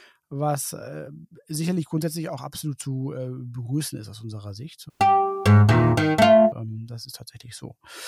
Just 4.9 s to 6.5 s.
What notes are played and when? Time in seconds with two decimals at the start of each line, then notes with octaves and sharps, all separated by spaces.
5.01 G4
5.46 G#2
5.69 E2 A#2 D#3
5.97 D#3
6.18 A3 F4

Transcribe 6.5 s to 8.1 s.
Ähm, das ist tatsächlich so.